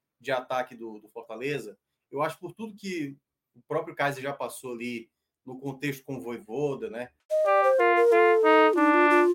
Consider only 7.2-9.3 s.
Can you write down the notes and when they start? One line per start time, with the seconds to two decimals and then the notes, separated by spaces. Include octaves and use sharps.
7.31 D#5
7.46 G4 D5
7.64 C5
7.79 F4 A#4
7.96 A#4
8.12 F4 A4
8.45 D#4
8.73 F4
8.77 D4 D#4
8.94 F4
9.10 F4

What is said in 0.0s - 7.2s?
de ataque do, do Fortaleza, eu acho por tudo que o próprio Kaiser já passou ali no contexto com o Voivoda, né?